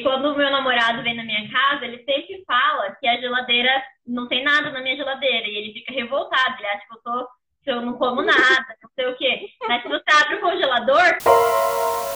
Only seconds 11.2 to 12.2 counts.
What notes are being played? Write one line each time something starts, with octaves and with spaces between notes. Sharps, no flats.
A#4 C#5 E5 F5 B5 C6